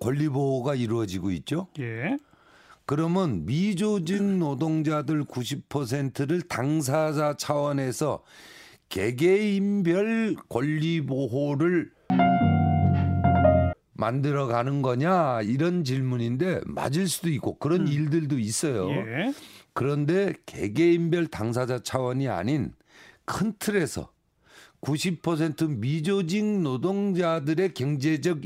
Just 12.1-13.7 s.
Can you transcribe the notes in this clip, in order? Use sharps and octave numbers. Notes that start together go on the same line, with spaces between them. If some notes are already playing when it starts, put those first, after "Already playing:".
Already playing: C3 F#3 C4 F#5
F5
F#2 D#3 A#3 C#4
F#2 C#3 F3
F2 C3 F#3 C#4 F5
F5
D#5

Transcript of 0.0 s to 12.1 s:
권리 보호가 이루어지고 있죠. 예. 그러면 미조직 노동자들 90%를 당사자 차원에서 개개인별 권리 보호를